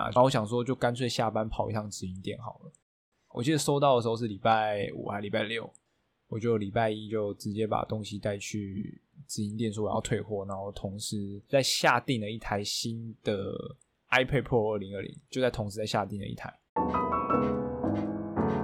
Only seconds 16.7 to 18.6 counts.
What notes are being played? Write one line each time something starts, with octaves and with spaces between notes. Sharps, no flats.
E1 D#2 D#3 F#3 B3 A5 C#6
B5 D#6
C#6 E6
E1 D#2 C#3 G#3 B3 C#6 E6
G#1 G#2 E3
E2 C#3 F#3 A3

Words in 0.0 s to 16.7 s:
然后我想说，就干脆下班跑一趟直营店好了。我记得收到的时候是礼拜五还是礼拜六，我就礼拜一就直接把东西带去直营店说我要退货，然后同时在下订了一台新的 iPad Pro 二零二零，就在同时在下订了一台。